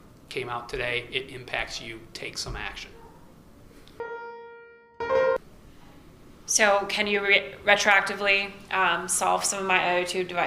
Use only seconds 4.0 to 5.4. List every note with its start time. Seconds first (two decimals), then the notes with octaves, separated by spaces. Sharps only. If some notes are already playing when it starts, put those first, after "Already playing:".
Already playing: A#4
5.00 A#4
5.09 C5
5.15 A#4